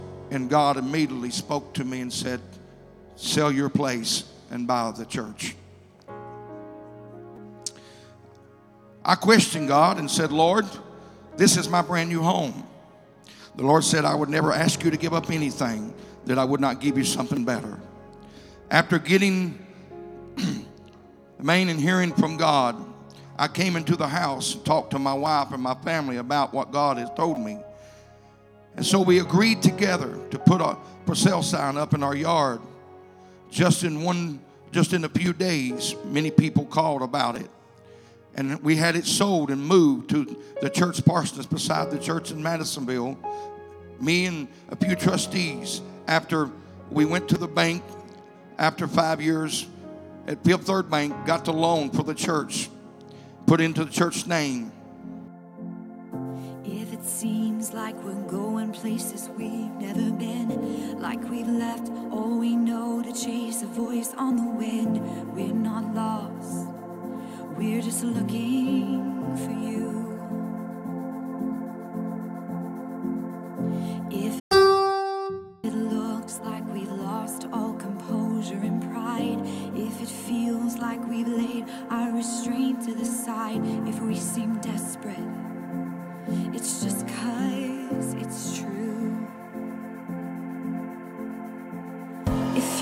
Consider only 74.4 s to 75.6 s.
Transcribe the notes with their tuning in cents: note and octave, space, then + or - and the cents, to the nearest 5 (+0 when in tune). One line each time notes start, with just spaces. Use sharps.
G4 -15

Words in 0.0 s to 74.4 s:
and God immediately spoke to me and said, Sell your place and buy the church. I questioned God and said, Lord, this is my brand new home. The Lord said, I would never ask you to give up anything that I would not give you something better. After getting the main and hearing from God, I came into the house and talked to my wife and my family about what God has told me. And so we agreed together to put a for sale sign up in our yard. Just in one, just in a few days, many people called about it and we had it sold and moved to the church parsonage beside the church in Madisonville. Me and a few trustees, after we went to the bank after five years at Fifth Third Bank, got the loan for the church, put into the church name. If it seems like places we've never been, like we've left all we know to chase a voice on the wind, we're not lost. We're just looking for you. If